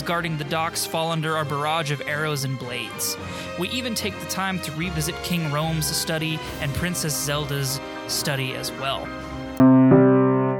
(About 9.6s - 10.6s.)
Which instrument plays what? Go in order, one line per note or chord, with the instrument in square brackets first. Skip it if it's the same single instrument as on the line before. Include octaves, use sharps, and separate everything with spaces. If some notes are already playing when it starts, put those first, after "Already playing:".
Already playing: [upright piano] C3
G3